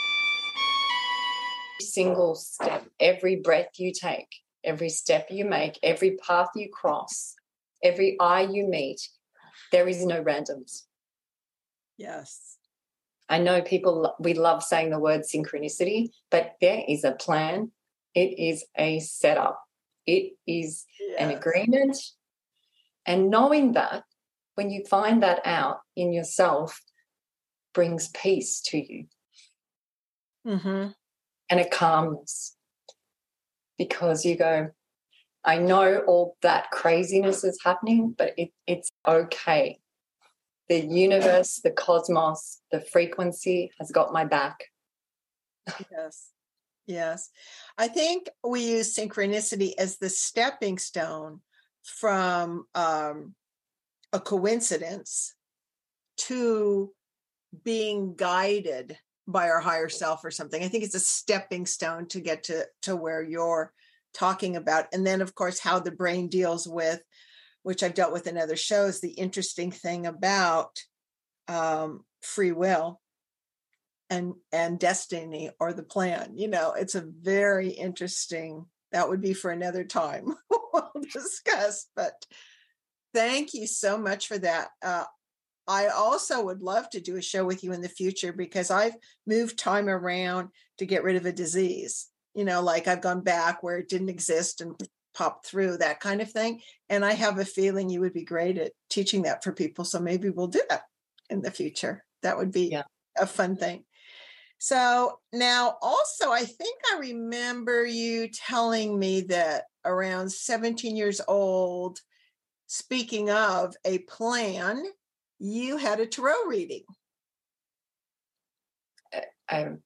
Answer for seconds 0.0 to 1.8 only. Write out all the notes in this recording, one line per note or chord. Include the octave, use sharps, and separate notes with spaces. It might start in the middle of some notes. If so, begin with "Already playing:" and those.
Already playing: D6
C#6
B5